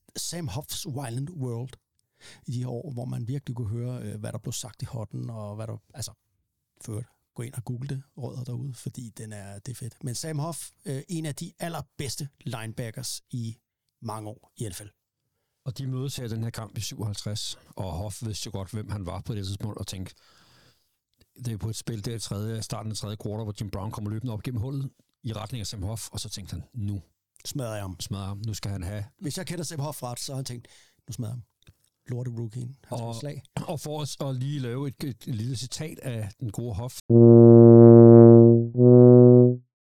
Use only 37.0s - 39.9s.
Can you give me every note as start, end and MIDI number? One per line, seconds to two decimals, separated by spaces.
37.11 38.68 46
38.76 39.50 47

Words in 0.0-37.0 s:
Sam Hoffs Wild World i de her år, hvor man virkelig kunne høre, øh, hvad der blev sagt i hotten, og hvad der, altså, ført. Gå ind og google det, rødder derude, fordi den er, det er fedt. Men Sam Hoff, øh, en af de allerbedste linebackers i mange år i NFL. Og de mødes her i den her kamp i 57, og Hoff vidste jo godt, hvem han var på det tidspunkt, og tænkte, det er på et spil der i tredje, starten af tredje kvartal, hvor Jim Brown kommer løbende op gennem hullet i retning af Sam Hoff, og så tænkte han, nu Smadrer jeg ham. smadrer ham, nu skal han have Hvis jeg kender Sam Hoff ret, så har han tænkt, nu smadrer jeg ham. Lorte rookien. Han Og, slag. og for os at lige lave et, et, et lille citat af den gode Hoff,